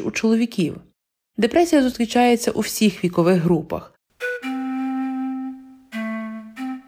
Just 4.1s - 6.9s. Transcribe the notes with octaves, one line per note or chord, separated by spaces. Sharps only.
B4
C4
A3
C4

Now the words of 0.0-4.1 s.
у чоловіків. Депресія зустрічається у всіх вікових групах.